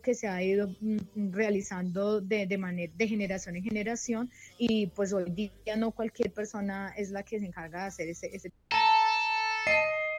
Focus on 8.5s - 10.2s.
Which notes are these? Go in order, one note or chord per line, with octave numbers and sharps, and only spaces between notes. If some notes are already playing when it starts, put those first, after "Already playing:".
A4 A5 A#5
D#5 C7 D#7